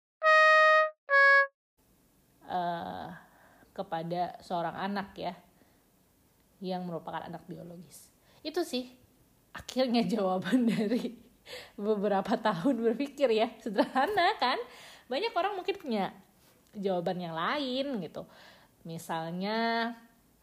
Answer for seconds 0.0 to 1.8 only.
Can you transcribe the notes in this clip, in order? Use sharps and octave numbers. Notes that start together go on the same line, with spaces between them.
D#5
C#5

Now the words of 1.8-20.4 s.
uh, kepada seorang anak ya, yang merupakan anak biologis. Itu sih akhirnya jawaban dari beberapa tahun berpikir ya, sederhana kan. Banyak orang mungkin punya jawaban yang lain gitu. Misalnya